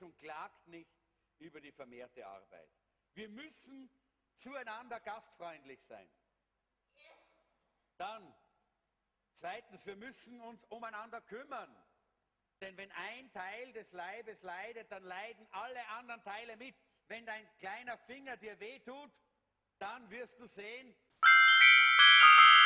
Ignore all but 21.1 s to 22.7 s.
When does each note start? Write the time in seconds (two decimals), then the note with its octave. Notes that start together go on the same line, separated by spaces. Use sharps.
21.23 E6 F6 G6 C7
21.48 G7
21.61 B6 C#7 D7 G7
21.99 D6 F#6 G#6 G7
22.20 D#6 F6 F7
22.38 D#6 E6 C7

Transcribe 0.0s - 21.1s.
und klagt nicht über die vermehrte Arbeit. Wir müssen zueinander gastfreundlich sein. Dann, zweitens, wir müssen uns umeinander kümmern. Denn wenn ein Teil des Leibes leidet, dann leiden alle anderen Teile mit. Wenn dein kleiner Finger dir wehtut, dann wirst du sehen,